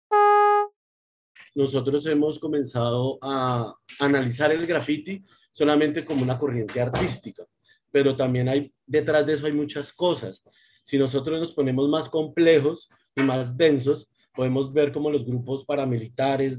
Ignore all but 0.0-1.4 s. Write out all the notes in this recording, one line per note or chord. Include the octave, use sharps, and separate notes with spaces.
G#4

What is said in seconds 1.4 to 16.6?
nosotros hemos comenzado a analizar el grafiti solamente como una corriente artística, pero también hay detrás de eso hay muchas cosas. Si nosotros nos ponemos más complejos y más densos, podemos ver como los grupos paramilitares,